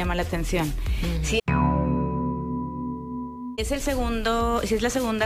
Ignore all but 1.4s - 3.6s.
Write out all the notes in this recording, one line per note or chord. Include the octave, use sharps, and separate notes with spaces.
D2 C#3 F3 B3 B5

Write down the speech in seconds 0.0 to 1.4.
llamar la atención. Si